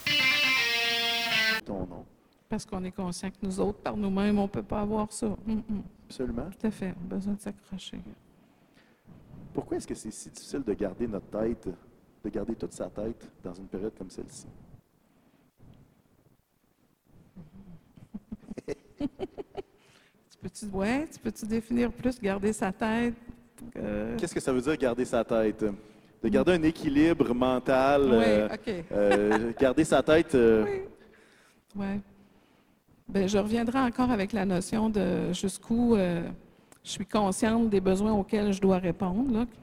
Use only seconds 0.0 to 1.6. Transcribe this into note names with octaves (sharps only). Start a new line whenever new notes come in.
D4
C4
D4
C4
A#3
A3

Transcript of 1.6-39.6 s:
ton nom. Parce qu'on est conscient que nous autres, par nous-mêmes, on ne peut pas avoir ça. Hum. Absolument. Tout à fait. On a besoin de s'accrocher. Pourquoi est-ce que c'est si difficile de garder notre tête, de garder toute sa tête dans une période comme celle-ci? Peux-tu ouais, tu peux-tu définir plus garder sa tête? euh, Qu'est-ce que ça veut dire garder sa tête? De garder un équilibre mental, Oui, euh, OK. euh, garder sa tête. euh, Oui. Ouais. Ben, je reviendrai encore avec la notion de jusqu'où euh, je suis consciente des besoins auxquels je dois répondre. là.